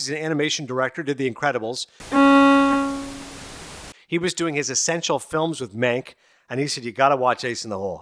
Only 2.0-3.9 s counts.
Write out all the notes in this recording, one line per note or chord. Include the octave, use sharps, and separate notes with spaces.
C#4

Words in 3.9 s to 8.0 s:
He was doing his essential films with Mank, and he said, You got to watch Ace in the Hole.